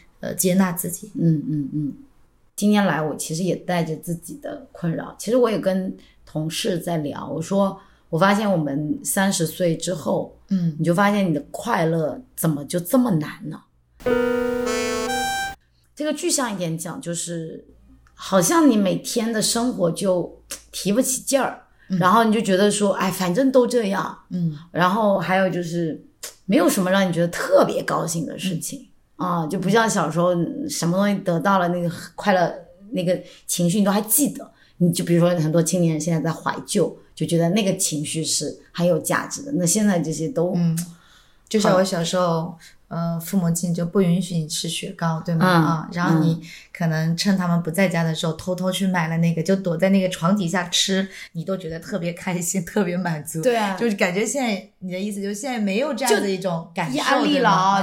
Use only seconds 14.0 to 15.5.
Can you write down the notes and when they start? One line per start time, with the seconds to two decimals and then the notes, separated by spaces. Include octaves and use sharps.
14.06 B3 A#4
14.66 A3
15.08 G5